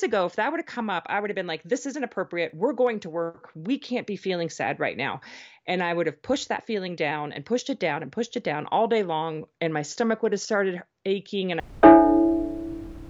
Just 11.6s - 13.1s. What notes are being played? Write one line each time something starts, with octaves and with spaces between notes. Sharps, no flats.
D4 E4 A4 C5 C#5 E5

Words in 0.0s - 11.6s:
ago, if that would have come up, I would have been like, this isn't appropriate. We're going to work. We can't be feeling sad right now. And I would have pushed that feeling down and pushed it down and pushed it down all day long. And my stomach would have started aching and